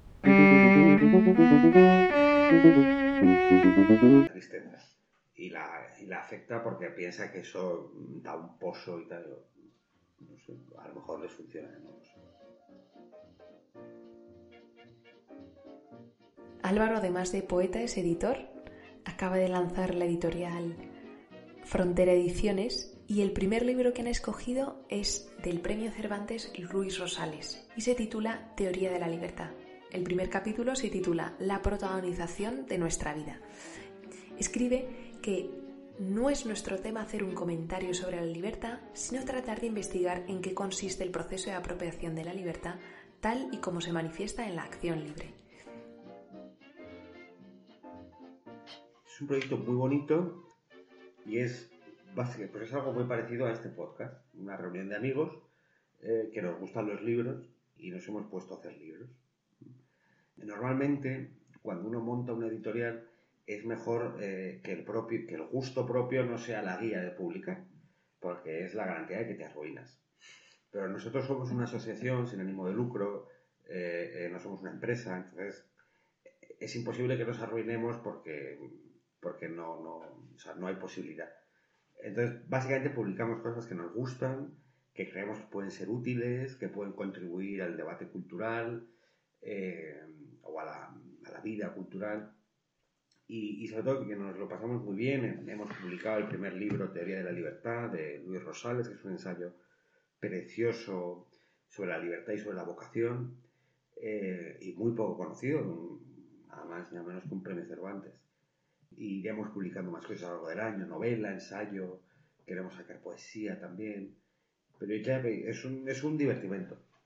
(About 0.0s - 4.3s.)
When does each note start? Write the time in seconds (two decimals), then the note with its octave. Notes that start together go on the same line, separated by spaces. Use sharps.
0.25 C#3 G3
0.38 D3
0.51 C#3
0.62 B2
0.75 D3
0.83 E3
0.88 D3
1.00 D3 A3
1.13 F#3
1.26 F#3
1.38 E3 B3
1.50 D3
1.63 E3
1.75 F#3 F#4
2.14 D4
2.50 E3 C#4
2.63 E3
2.75 C#3
3.21 G2
3.26 F#2 F#4
3.50 F#2
3.63 F#2 E4
3.76 G2
3.89 A2
4.02 B2
4.09 C#3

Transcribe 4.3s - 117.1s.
tristeza y la, afecta porque piensa que eso da un pozo y tal. No a lo mejor les funciona, no lo sé. Álvaro, además de poeta, es editor. Acaba de lanzar la editorial Frontera Ediciones y el primer libro que han escogido es del Premio Cervantes Luis Rosales y se titula Teoría de la Libertad. El primer capítulo se titula La protagonización de nuestra vida. Escribe que no es nuestro tema hacer un comentario sobre la libertad, sino tratar de investigar en qué consiste el proceso de apropiación de la libertad tal y como se manifiesta en la acción libre. Es un proyecto muy bonito y es básicamente, pues es algo muy parecido a este podcast, una reunión de amigos eh, que nos gustan los libros y nos hemos puesto a hacer libros. Normalmente, cuando uno monta una editorial, es mejor eh, que, el propio, que el gusto propio no sea la guía de publicar, porque es la garantía de que te arruinas. Pero nosotros somos una asociación sin ánimo de lucro, eh, no somos una empresa, entonces es imposible que nos arruinemos porque, porque no, no, o sea, no hay posibilidad. Entonces, básicamente publicamos cosas que nos gustan, que creemos que pueden ser útiles, que pueden contribuir al debate cultural eh, o a la, vida cultural. Y, sobre todo que nos lo pasamos muy bien. Hemos publicado el primer libro, Teoría de la Libertad, de Luis Rosales, que es un ensayo precioso sobre la libertad y sobre la vocación, eh, y muy poco conocido, nada más ni a menos que un premio Cervantes y iremos publicando más cosas a lo largo del año, novela, ensayo, queremos sacar poesía también, pero es un, es un divertimento,